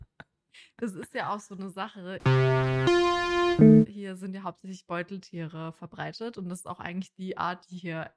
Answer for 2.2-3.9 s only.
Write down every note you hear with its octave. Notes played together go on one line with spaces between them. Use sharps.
C3
F4
D#3 A3